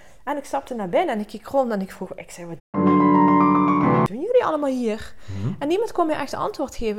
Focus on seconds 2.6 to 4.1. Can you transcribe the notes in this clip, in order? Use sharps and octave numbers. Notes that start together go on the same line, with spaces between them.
G2 D3 F#3 C6
C6
B5
A#5
C6
D6
D6
C#6
D2 C3 E3 C6